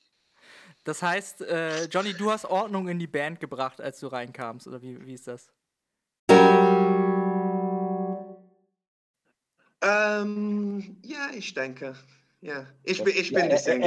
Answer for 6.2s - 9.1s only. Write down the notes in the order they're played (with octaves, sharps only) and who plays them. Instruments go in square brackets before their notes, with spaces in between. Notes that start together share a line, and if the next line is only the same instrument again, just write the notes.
[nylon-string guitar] F#3 G3 C#4 G4 A#4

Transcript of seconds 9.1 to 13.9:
Ähm, ja, ich denke, Ja, ich bin, ich bin Ja, der er- Sänger.